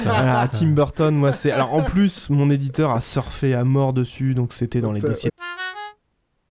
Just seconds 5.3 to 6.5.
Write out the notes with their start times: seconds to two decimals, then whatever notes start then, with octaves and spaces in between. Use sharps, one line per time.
5.40 F4
5.58 F#4
5.75 G#4